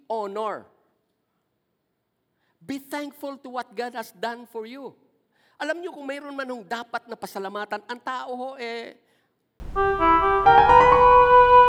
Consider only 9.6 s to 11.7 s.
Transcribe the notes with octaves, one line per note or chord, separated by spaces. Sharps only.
G4
E4
G4
A#4 G5
G#5
B4 A#5
B5
C#6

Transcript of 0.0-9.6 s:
honor. Be thankful to what God has done for you. Alam niyo kung mayroon man hong dapat na pasalamatan, ang tao ho eh,